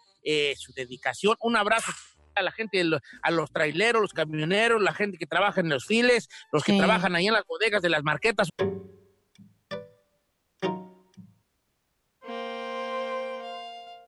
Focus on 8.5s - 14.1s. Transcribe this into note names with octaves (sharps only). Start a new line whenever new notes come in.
E2 G2 C#3 F#3 A3 C#5
B4 D5
F#3 C#4 D#4 F4 A#4
A#3 C5 G5
F5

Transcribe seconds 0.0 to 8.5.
eh, su dedicación. Un abrazo a la gente, de a los traileros, los camioneros, la gente que trabaja en los files, los que Sí. trabajan ahí en las bodegas de las marquetas.